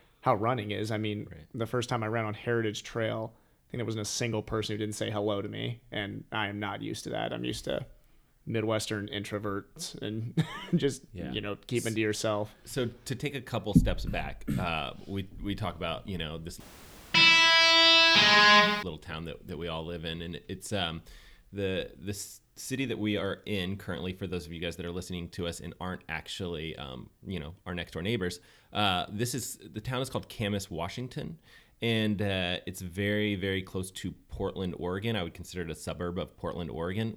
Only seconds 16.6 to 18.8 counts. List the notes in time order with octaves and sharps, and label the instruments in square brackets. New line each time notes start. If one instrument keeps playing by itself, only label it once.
[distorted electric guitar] E4
G#3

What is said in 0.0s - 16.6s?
how running is. I mean, Right. the first time I ran on Heritage Trail, I think there wasn't a single person who didn't say hello to me, and I am not used to that. I'm used to Midwestern introverts and just Yeah. you know keeping to yourself. so to take a couple steps back, uh, we we talk about you know this